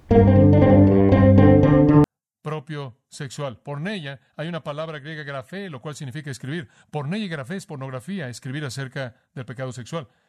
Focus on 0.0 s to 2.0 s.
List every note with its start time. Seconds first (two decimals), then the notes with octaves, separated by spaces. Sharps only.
0.11 G2 A#3
0.27 C4
0.36 D3
0.53 D4
0.61 G2 C4
0.70 D4
0.87 G2
1.12 G2 C4
1.38 D3 C4
1.63 D3 C4
1.89 D3